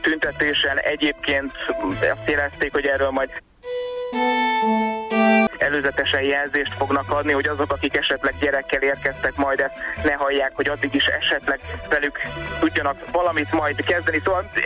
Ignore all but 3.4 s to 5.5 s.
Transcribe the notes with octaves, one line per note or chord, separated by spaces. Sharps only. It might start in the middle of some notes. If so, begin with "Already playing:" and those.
B4
B3 A4
A3
A3 G4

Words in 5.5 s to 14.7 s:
előzetesen jelzést fognak adni, hogy azok, akik esetleg gyerekkel érkeztek, majd ezt ne hallják, hogy addig is esetleg velük tudjanak valamit majd kezdeni. Szóval